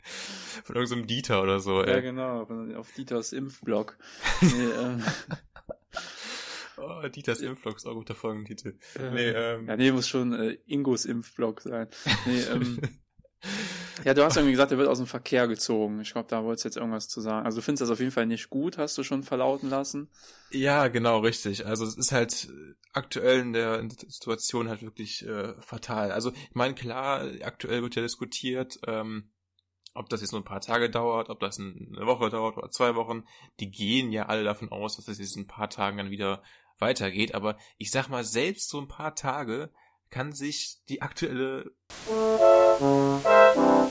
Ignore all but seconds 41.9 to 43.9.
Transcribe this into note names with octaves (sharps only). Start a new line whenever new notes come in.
A3
F4 A4 C#5 E5
C#3
G#3 A#4 C5 E5
E3 G3 C4 D4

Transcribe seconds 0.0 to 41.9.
Von irgendeinem Dieter oder so, ja, ey. genau, von- auf Dieters Impfblog. Nee, ähm, Oh, Dieters Impflog ist auch ein guter Folgentitel. äh, Nee, ähm, ja, nee, muss schon äh, Ingos Impfblog sein. Nee, ähm, ja, du hast irgendwie gesagt, er wird aus dem Verkehr gezogen. Ich glaube, da wolltest du jetzt irgendwas zu sagen. Also du findest das auf jeden Fall nicht gut, hast du schon verlauten lassen. Ja, genau, richtig. Also es ist halt aktuell in der, Situation halt wirklich äh, fatal. Also ich meine, klar, aktuell wird ja diskutiert, ähm, ob das jetzt nur ein paar Tage dauert, ob das ein- eine Woche dauert oder zwei Wochen. Die gehen ja alle davon aus, dass das jetzt in ein paar Tagen dann wieder weitergeht. Aber ich sag mal, selbst so ein paar Tage kann sich die aktuelle